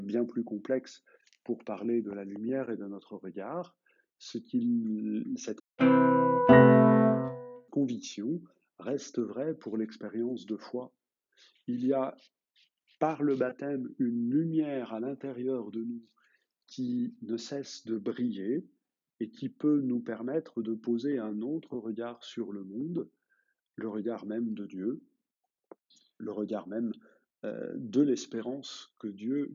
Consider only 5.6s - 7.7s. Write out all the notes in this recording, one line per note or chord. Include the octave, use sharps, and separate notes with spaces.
C3 E3 C4 B4
C3 A3 B3 A#6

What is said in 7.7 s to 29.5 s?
conviction reste vraie pour l'expérience de foi. Il y a par le baptême une lumière à l'intérieur de nous qui ne cesse de briller et qui peut nous permettre de poser un autre regard sur le monde, le regard même de Dieu, le regard même euh, de l'espérance que Dieu,